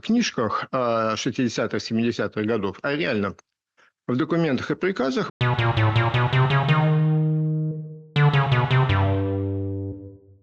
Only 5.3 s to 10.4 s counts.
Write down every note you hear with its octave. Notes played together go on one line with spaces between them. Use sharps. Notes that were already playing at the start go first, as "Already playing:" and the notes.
B2
A#2
A2
A#2
B2
C3
C#3
D#3
D3
C#3
B2
C3
G2